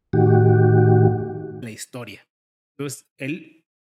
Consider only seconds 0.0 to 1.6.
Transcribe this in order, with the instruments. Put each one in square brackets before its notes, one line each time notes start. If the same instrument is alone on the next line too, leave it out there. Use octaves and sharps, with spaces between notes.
[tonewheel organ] A2 D#3 F#4 G4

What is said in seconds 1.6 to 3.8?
la historia. Entonces, él